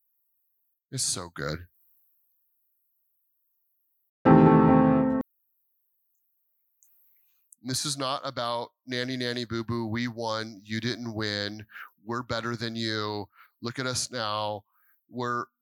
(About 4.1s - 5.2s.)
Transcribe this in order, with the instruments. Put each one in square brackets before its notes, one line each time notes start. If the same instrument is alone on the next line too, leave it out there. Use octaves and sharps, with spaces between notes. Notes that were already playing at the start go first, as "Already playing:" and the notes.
[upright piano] E2 C3 D#3 [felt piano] A3 C4
[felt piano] A3
A3 C4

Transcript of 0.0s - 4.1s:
It's so good.